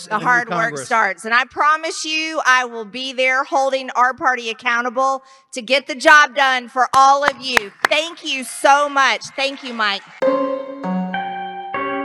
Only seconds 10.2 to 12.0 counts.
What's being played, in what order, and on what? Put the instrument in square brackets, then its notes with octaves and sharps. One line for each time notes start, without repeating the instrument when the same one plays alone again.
[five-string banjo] C#4 C5
F#3
[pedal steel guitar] G5
C#4 G4 C#5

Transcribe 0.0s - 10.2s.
The in new hard work starts. And I promise you, I will be there holding our party accountable to get the job done for all of you. Thank you so much. Thank you, Mike.